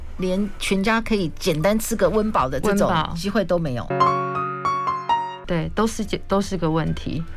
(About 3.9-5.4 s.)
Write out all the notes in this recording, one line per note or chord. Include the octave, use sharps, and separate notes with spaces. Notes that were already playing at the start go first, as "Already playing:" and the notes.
Already playing: C#3 F#3
C6
C#6
D#6
C#6
C6
A#5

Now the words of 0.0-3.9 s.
连全家可以简单吃个温饱的这种机会都没有。